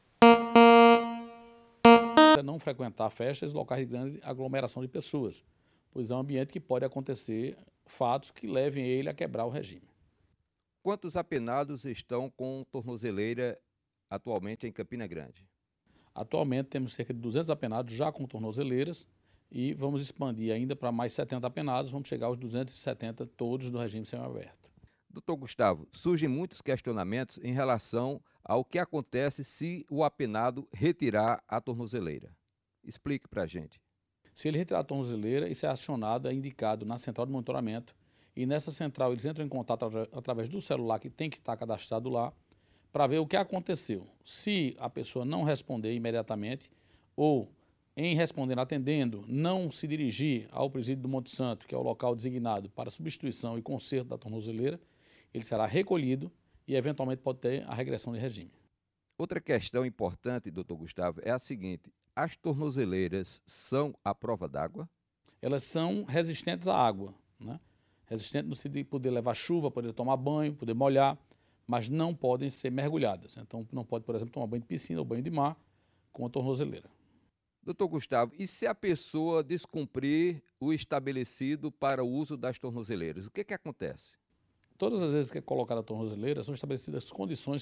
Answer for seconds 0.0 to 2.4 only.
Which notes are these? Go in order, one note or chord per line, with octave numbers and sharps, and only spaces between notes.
A#3
A#3
A#3
D#4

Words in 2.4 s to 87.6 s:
é não frequentar festas e locais de grande aglomeração de pessoas, pois é um ambiente que pode acontecer fatos que levem ele a quebrar o regime. Quantos apenados estão com tornozeleira atualmente em Campina Grande? Atualmente temos cerca de 200 apenados já com tornozeleiras e vamos expandir ainda para mais 70 apenados, vamos chegar aos 270 todos do regime semiaberto. Doutor Gustavo, surgem muitos questionamentos em relação ao que acontece se o apenado retirar a tornozeleira. Explique para a gente. Se ele retirar a tornozeleira, isso é acionado, é indicado na central de monitoramento. E nessa central eles entram em contato através do celular que tem que estar cadastrado lá para ver o que aconteceu. Se a pessoa não responder imediatamente ou em respondendo, atendendo, não se dirigir ao presídio do Monte Santo, que é o local designado para substituição e conserto da tornozeleira, ele será recolhido e eventualmente pode ter a regressão de regime. Outra questão importante, doutor Gustavo, é a seguinte: as tornozeleiras são à prova d'água? Elas são resistentes à água, né? resistentes no sentido de poder levar chuva, poder tomar banho, poder molhar, mas não podem ser mergulhadas. Então, não pode, por exemplo, tomar banho de piscina ou banho de mar com a tornozeleira. Doutor Gustavo, e se a pessoa descumprir o estabelecido para o uso das tornozeleiras, o que, que acontece? Todas as vezes que é colocada a tornozeleira, são estabelecidas condições